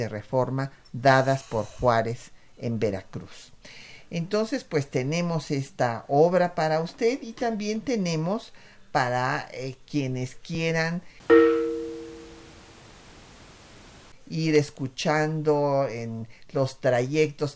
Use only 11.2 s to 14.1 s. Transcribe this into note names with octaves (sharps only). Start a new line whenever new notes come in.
E4 A#4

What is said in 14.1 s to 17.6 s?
ir escuchando en los trayectos